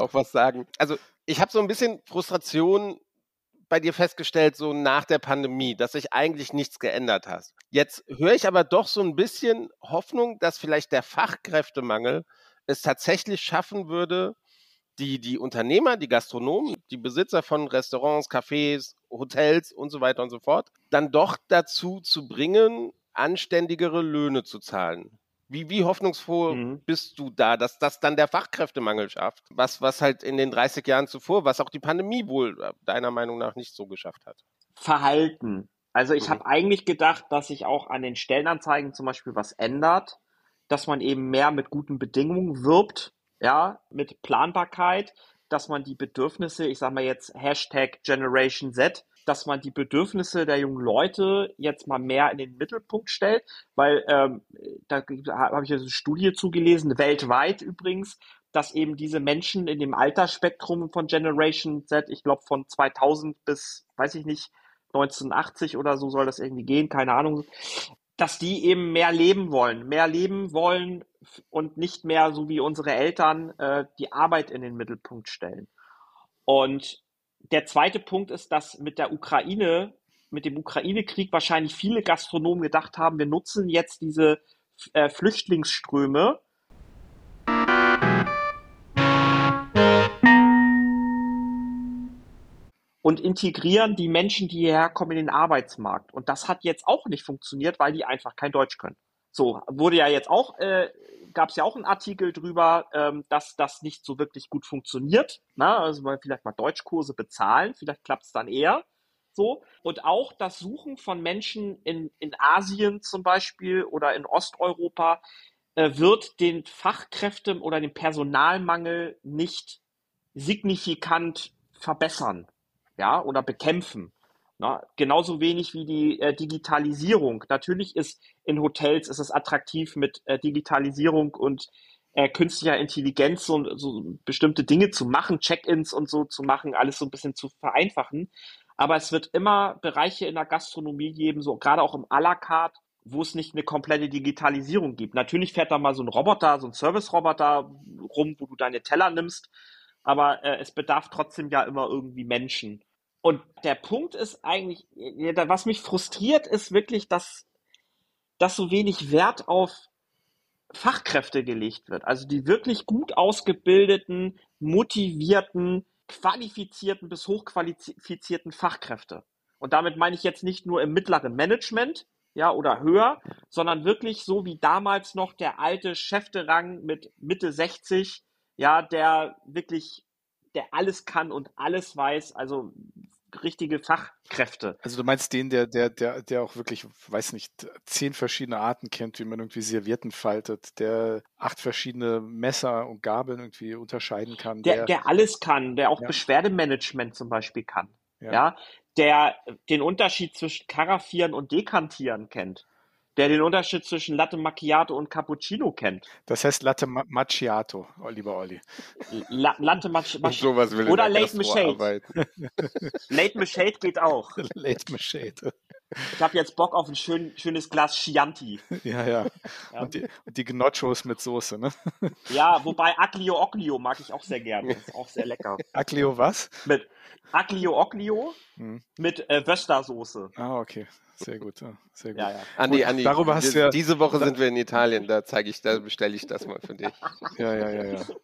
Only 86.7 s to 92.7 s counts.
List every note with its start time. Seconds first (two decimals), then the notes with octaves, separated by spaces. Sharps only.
87.48 A#3 D4 E4
87.68 B3 F4 F#4 D5 G5
88.02 B2 E3 F#3 G#3 G4
88.27 D5
88.97 C#3 E3 C#4
89.76 G#2 G#3 A#4 C5
90.23 B3 A#5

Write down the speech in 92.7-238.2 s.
und integrieren die Menschen, die hierher kommen, in den Arbeitsmarkt. Und das hat jetzt auch nicht funktioniert, weil die einfach kein Deutsch können. So, wurde ja jetzt auch, äh, gab es ja auch einen Artikel drüber, ähm, dass das nicht so wirklich gut funktioniert. Na, also mal vielleicht mal Deutschkurse bezahlen, vielleicht klappt es dann eher. So. Und auch das Suchen von Menschen in, in Asien zum Beispiel oder in Osteuropa äh, wird den Fachkräften oder den Personalmangel nicht signifikant verbessern, ja, oder bekämpfen. Na, genauso wenig wie die äh, Digitalisierung. Natürlich ist in Hotels ist es attraktiv mit äh, Digitalisierung und äh, künstlicher Intelligenz und so bestimmte Dinge zu machen, Check-ins und so zu machen, alles so ein bisschen zu vereinfachen. Aber es wird immer Bereiche in der Gastronomie geben, so gerade auch im à la carte, wo es nicht eine komplette Digitalisierung gibt. Natürlich fährt da mal so ein Roboter, so ein Service-Roboter rum, wo du deine Teller nimmst, aber äh, es bedarf trotzdem ja immer irgendwie Menschen. Und der Punkt ist eigentlich, was mich frustriert, ist wirklich, dass, dass so wenig Wert auf Fachkräfte gelegt wird. Also die wirklich gut ausgebildeten, motivierten, qualifizierten bis hochqualifizierten Fachkräfte. Und damit meine ich jetzt nicht nur im mittleren Management, ja, oder höher, sondern wirklich so wie damals noch der alte Chefterang mit Mitte 60, ja, der wirklich, der alles kann und alles weiß, also richtige Fachkräfte. Also du meinst den, der, der, der, der auch wirklich, weiß nicht, zehn verschiedene Arten kennt, wie man irgendwie Servietten faltet, der acht verschiedene Messer und Gabeln irgendwie unterscheiden kann. Der, der, der alles kann, der auch ja. Beschwerdemanagement zum Beispiel kann. Ja. ja. der den Unterschied zwischen Karaffieren und Dekantieren kennt der den Unterschied zwischen Latte Macchiato und Cappuccino kennt. Das heißt Latte Macchiato, oh, lieber Olli. La Latte Macchiato. Oder Late Machade. Late Machade geht auch. Late Machade. Ich habe jetzt Bock auf ein schön, schönes Glas Chianti. Ja, ja. ja. Und, die, und die Gnocchos mit Soße, ne? Ja, wobei Aglio Oglio mag ich auch sehr gerne. ist auch sehr lecker. Aglio was? Mit Aglio Oglio hm. mit äh, Wöstersoße. Ah, okay. Sehr gut, sehr gut. Ja, ja. Andi, Andi, Darüber hast du ja, diese Woche sind wir in Italien, da zeige ich, da bestelle ich das mal für dich. Ja, ja, ja, ja.